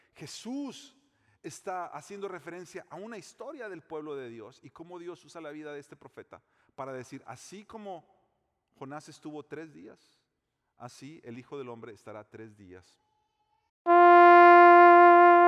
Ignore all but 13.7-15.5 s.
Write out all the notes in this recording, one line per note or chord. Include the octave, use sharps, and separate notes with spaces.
F4